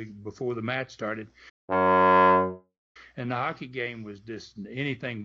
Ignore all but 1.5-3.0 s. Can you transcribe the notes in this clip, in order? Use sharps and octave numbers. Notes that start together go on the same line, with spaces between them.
F#2